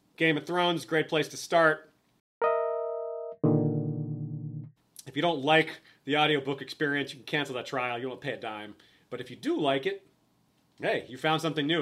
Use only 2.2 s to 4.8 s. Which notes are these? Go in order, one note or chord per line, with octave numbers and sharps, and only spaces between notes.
A#4 D#5 E5
A#2 D3 D#3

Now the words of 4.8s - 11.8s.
If you don't like the audiobook experience, you can cancel that trial. You don't pay a dime. But if you do like it, hey, you found something new.